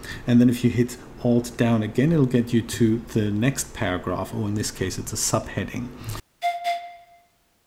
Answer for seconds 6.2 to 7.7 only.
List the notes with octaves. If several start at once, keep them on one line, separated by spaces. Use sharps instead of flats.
F5
F5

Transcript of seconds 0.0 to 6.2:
And then if you hit Alt down again, it'll get you to the next paragraph, or in this case, it's a subheading